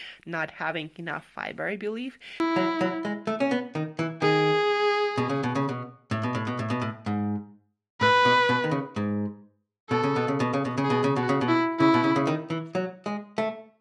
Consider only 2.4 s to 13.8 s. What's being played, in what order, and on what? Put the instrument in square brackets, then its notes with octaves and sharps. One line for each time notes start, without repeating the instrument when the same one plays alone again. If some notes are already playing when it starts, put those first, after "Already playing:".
Already playing: [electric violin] E4
[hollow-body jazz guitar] F#3
F#3
G#3
A3
C#4
B3
D#3
E3
[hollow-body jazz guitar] D#3 [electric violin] G#4
[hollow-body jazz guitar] B2
C#3
B2
C#3
B2
A2
B2
A2
B2
A2
B2
A2
G#2
[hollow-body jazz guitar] A2 [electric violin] B4
[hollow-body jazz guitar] B2
B2
D#3
C#3
G#2
[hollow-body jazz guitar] B2 [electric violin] A4
[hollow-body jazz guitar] C#3
B2
C#3
B2
C#3
B2
C#3
[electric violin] G#4
[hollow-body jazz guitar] B2
C#3
[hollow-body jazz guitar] B2 [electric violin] F#4
[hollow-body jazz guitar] C#3
B2
[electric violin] E4
[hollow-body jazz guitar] C#3 [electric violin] E4
[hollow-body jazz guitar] B2
C#3
C#3
D#3
E3
F#3
G#3
A3